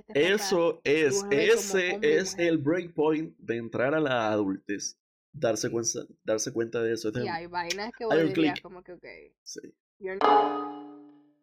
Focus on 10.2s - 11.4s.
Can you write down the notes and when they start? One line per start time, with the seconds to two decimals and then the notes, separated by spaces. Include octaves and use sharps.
10.21 D3 G#4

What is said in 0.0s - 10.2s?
este papá. eso es, ese es mujer. el breakpoint de entrar a la adultez. Darse cuenta, darse cuenta de eso. Y hay vainas que vos dirías como que, ok, sí. you're